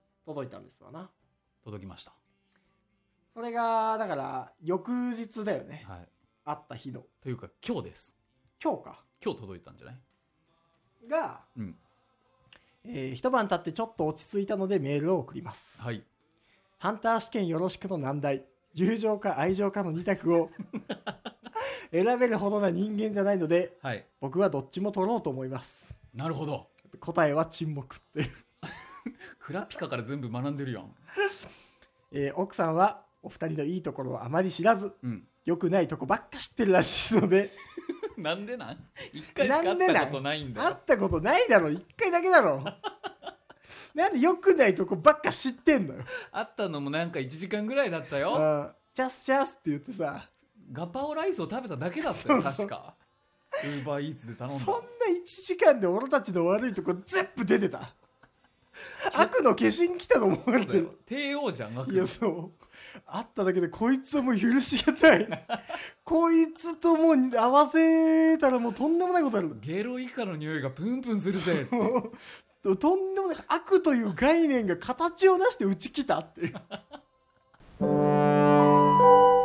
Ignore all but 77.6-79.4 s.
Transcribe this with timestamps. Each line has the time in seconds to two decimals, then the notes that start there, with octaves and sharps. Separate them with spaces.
77.81 D3 G3 C5
78.58 B5
79.00 B4 G5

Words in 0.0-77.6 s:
届いたんですわな。届きました。それがだから翌日だよね。はい。会った日の。というか今日です今日か。今日届いたんじゃない？が、うん。えー一晩経ってちょっと落ち着いたのでメールを送ります。はい。ハンター試験よろしくの難題。友情か愛情かの二択を。選べるほどな人間じゃないのではい。僕はどっちも取ろうと思います。なるほど。答えは沈黙っていう、クラピカから全部学んでるやん。えー奥さんはお二人のいいところをあまり知らずうん。良くないとこばっか知ってるらしいのでなんでなん？一回しか会ったことないんだよ。会ったことないだろ。一回だけだろ。なんで良くないとこばっか知ってんのよ。会ったのもなんか1時間ぐらいだったよ。うん。チャスチャスって言ってさ。ガパオライスを食べただけだったよそうそう。確か。ウーバーイーツで頼んだ。そんな1時間で俺たちの悪いとこ全部出てた 悪の化身来たと思われてる。帝王じゃん悪いや、そう。会っただけでこいつはもう許しがたい。こいつともう合わせたらもうとんでもないことある。ゲロ以下の匂いがプンプンするぜってとんでもない悪という概念が形をなして打ち来たっていう。